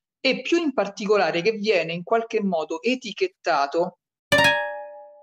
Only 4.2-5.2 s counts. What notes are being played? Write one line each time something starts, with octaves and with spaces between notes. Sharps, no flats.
D5
A#5
G#5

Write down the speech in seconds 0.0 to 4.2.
e più in particolare che viene in qualche modo etichettato